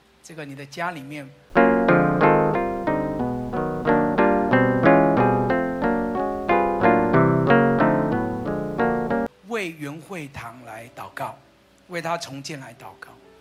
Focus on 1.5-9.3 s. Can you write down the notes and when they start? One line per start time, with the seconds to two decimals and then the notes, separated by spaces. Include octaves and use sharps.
1.55 F#3 A#3 C#4 F4
1.88 D3 F3 G#3 C4 F4
2.21 D#3 G#3 C4 F4 A4
2.54 G3 C4 F4 A#4
2.87 D3 G3 C4 D#4
3.19 B2 G#3 B3
3.53 D#3 F#3 B3
3.85 D#3 F#3 A#3 D4
4.18 G3 A#3 D4 F4
4.51 B2 G3 C4
4.83 E3 G#3 C#4 F4
5.17 B2 G3 C4 F4 G#4
5.49 F3 A3 C4 F4
5.82 F#3 A#3 D4
6.15 G#3 C#4 F#4
6.49 G3 C4 F4 G#4 B4
6.80 A2 F#3 A#3 D4 F4
7.13 C3 E3 G3
7.47 C#3 F#3 A#3
7.79 D3 F3 A3 C4 D#4
8.12 A2 F#3 B3
8.46 D3 F3 G#3
8.78 D3 F3 A#3 D4 F#4
9.10 G3 A#3 C#4